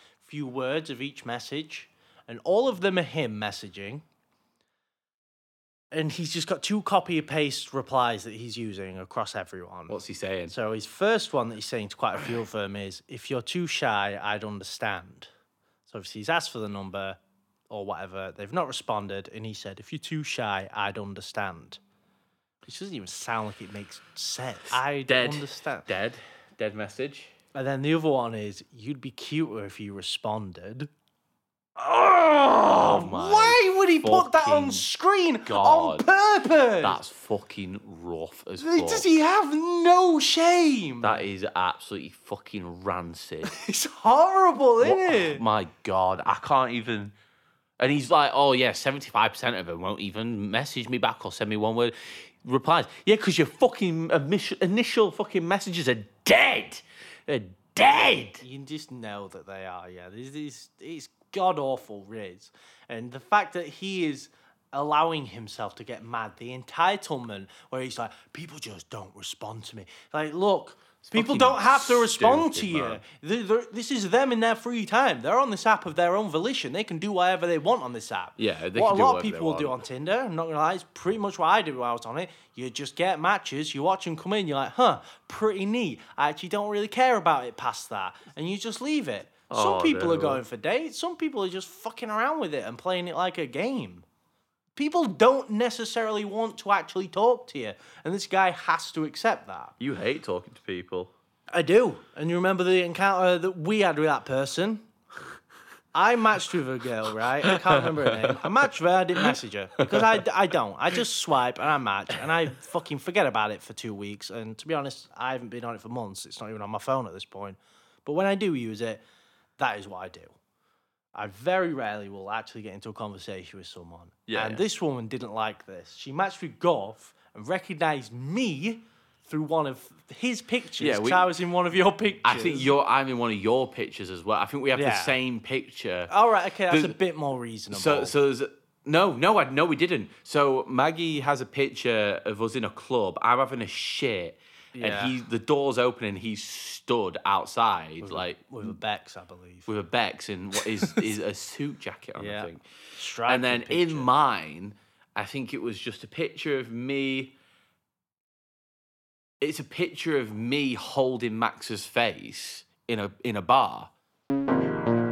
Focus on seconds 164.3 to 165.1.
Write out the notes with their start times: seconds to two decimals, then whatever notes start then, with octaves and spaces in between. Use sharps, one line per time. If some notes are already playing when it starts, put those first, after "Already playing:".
Already playing: C#3
164.48 G#1 G#2 C3 F3 A#3 D#4
164.86 A#2